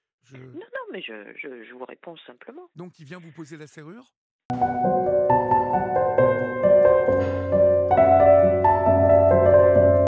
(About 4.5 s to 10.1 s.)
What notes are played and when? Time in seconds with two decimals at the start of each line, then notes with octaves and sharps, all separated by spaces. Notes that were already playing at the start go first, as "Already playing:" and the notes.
Already playing: B2 F#3 F#5
4.61 F#5
4.84 F#3 C5
5.06 D5
5.29 B2 A5
5.51 A5
5.73 F#3 F#5
5.96 C5
6.18 B2 C5
6.63 F#3 D5
6.85 C5
7.08 F#2 C5
7.52 F#3 D5
7.91 F#5
7.97 F#2 E5
8.20 D5
8.42 F#3
8.64 A5
8.86 F#2 E5
9.03 D5
9.09 E5
9.31 F#3 C5
9.46 D5
9.54 C5
9.75 F#2 D5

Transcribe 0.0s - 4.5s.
je. Non, non, mais je, je, je vous réponds simplement. Donc, il vient vous poser la serrure?